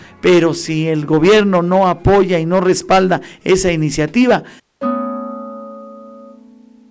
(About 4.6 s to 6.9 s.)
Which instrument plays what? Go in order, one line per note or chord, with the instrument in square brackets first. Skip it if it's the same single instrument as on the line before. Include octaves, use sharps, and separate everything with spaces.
[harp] A3 B3 C#4 [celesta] C#5 D#6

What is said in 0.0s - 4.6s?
pero si el gobierno no apoya y no respalda esa iniciativa,